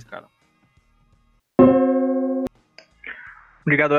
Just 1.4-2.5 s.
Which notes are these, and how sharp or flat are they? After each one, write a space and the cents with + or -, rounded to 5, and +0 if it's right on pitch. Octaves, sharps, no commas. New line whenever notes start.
C4 -5 F#4 -35 C5 +45